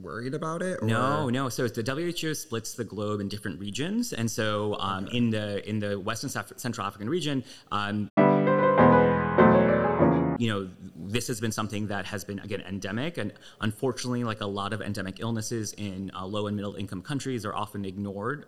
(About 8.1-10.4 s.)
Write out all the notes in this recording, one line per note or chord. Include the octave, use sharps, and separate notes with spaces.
D3 G3 B3 E5
C5
B4
C5
E2 B2 G#3 B3 C5
B4
E2 B2 F#3 A3 C5
C#5
D5
G#4
E2 C#3 F3 A#3 C#4